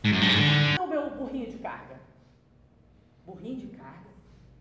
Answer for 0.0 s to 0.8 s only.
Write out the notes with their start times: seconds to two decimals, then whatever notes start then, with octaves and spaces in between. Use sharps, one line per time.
0.05 G#2
0.13 F#2
0.21 G2
0.29 G#2
0.37 D3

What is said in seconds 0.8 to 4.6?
o meu burrinho de carga? Burrinho de carga?